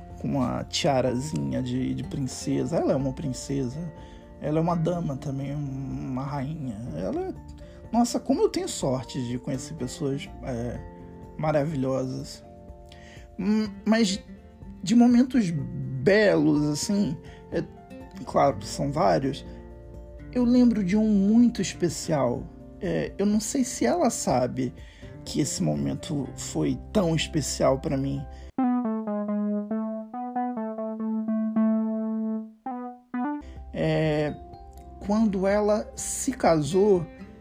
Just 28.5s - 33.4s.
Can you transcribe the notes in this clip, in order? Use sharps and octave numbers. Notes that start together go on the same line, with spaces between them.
C4
B3
A3
G#3
G#3
A3
B3
B3
A3
A3
A3
A3
A3
C4
B3
B3
D4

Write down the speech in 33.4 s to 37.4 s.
É, quando ela se casou,